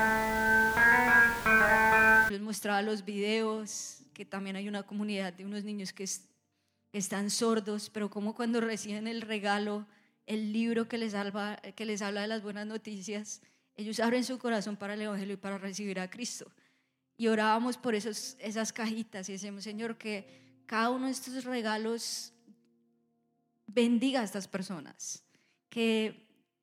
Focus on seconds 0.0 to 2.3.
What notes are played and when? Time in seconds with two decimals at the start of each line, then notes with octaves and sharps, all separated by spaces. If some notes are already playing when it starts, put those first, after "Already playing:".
Already playing: A3
0.77 A#3
0.92 B3
1.08 A#3
1.46 A3
1.60 G#3
1.69 A3
1.92 A3